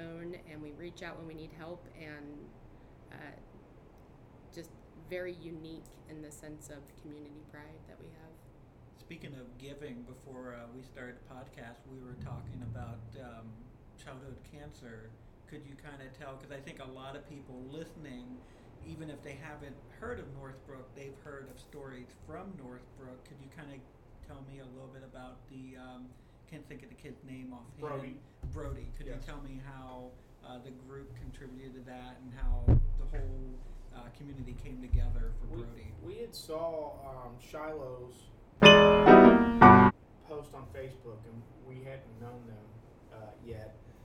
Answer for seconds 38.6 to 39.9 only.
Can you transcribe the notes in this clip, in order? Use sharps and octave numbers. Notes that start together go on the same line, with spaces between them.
E1 G#3 D5 A6 D#7 F#7
G3 B3 D#4 E4 F#4
A#3
G1 G2 B2 F#5 D6